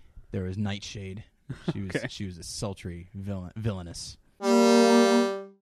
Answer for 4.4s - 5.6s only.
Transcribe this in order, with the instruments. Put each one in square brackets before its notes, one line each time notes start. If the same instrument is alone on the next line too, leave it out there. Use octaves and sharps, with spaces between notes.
[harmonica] G3 [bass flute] A#3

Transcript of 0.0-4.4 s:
there was Nightshade. She was Okay. she was a sultry villain, villainous